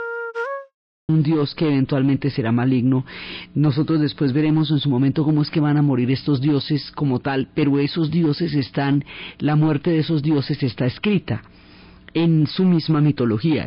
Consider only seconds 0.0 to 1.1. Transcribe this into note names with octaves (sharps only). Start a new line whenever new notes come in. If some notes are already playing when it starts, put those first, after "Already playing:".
Already playing: A#4
A#4
C#5